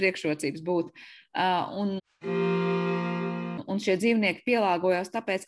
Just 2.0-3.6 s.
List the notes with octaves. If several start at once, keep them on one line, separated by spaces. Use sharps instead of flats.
F3 A#3 G4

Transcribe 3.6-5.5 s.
un šie dzīvnieki pielāgojās tāpēc,